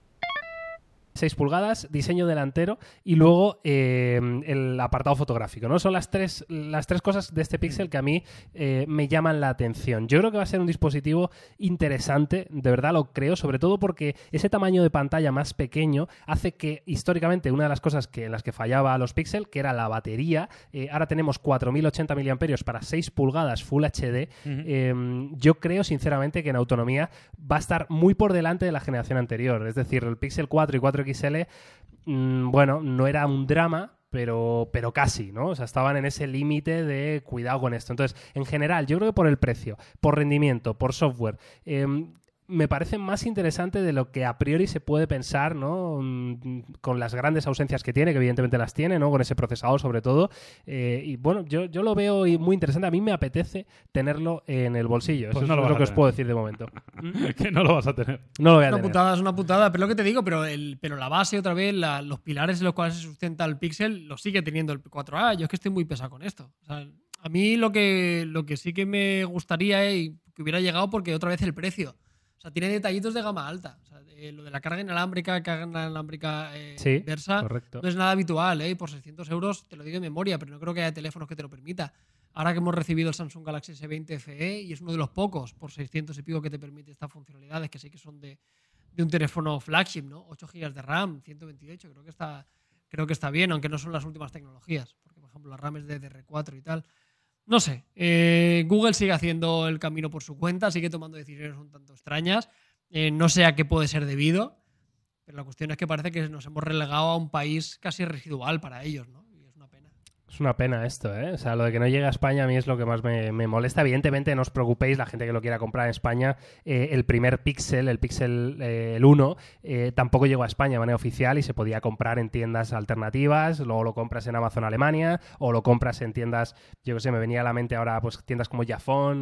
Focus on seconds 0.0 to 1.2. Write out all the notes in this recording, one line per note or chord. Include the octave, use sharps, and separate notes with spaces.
F5
C#6
D5
E5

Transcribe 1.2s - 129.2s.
6 pulgadas, diseño delantero y luego eh, el apartado fotográfico, ¿no? Son las tres, las tres cosas de este Pixel que a mí eh, me llaman la atención. Yo creo que va a ser un dispositivo interesante, de verdad lo creo, sobre todo porque ese tamaño de pantalla más pequeño hace que históricamente una de las cosas que, en las que fallaba a los Pixel, que era la batería, eh, ahora tenemos 4080 mAh para 6 pulgadas Full HD. Eh, yo creo sinceramente que en autonomía va a estar muy por delante de la generación anterior. Es decir, el Pixel 4 y 4XL, mm, bueno, no era un drama. Pero, pero casi, ¿no? O sea, estaban en ese límite de cuidado con esto. Entonces, en general, yo creo que por el precio, por rendimiento, por software, eh, me parece más interesante de lo que a priori se puede pensar, ¿no? Mm, Con las grandes ausencias que tiene, que evidentemente las tiene, ¿no? Con ese procesador sobre todo. Eh, y bueno, yo, yo lo veo y muy interesante. A mí me apetece tenerlo en el bolsillo. Pues Eso no es lo vas lo a que os tener. puedo decir de momento. que no lo vas a tener. No lo voy a Una tener. putada es una putada, pero lo que te digo, pero, el, pero la base, otra vez, la- los pilares en los cuales se sustenta el Pixel, lo sigue teniendo el 4A. Yo es que estoy muy pesado con esto. O sea, a mí lo que, lo que sí que me gustaría es que hubiera llegado porque otra vez el precio. Sea, tiene detallitos de gama alta. O sea, eh, lo de la carga inalámbrica, carga inalámbrica eh, Sí, inversa, correcto. no es nada habitual, ¿eh? Por 600 euros te lo digo de memoria, pero no creo que haya teléfonos que te lo permita. Ahora que hemos recibido el Samsung Galaxy S20 FE y es uno de los pocos por 600 y pico que te permite estas funcionalidades que sí que son de, de un teléfono flagship, ¿no? 8 GB de RAM, 128, creo que está creo que está bien, aunque no son las últimas tecnologías, porque por ejemplo la RAM es de DR4 y tal. No sé, eh, Google sigue haciendo el camino por su cuenta, sigue tomando decisiones un tanto extrañas. Eh, no sé a qué puede ser debido, pero la cuestión es que parece que nos hemos relegado a un país casi residual para ellos, ¿no? Es una pena. Esto, ¿eh? O sea, lo de que no llegue a España a mí es lo que más me, me molesta. Evidentemente, no os preocupéis, la gente que lo quiera comprar en España, eh, el primer Pixel, el Pixel eh, el 1, eh, tampoco llegó a España de manera oficial y se podía comprar en tiendas alternativas, luego lo compras en Amazon Alemania o lo compras en tiendas, yo qué sé, me venía a la mente ahora pues tiendas como Jafón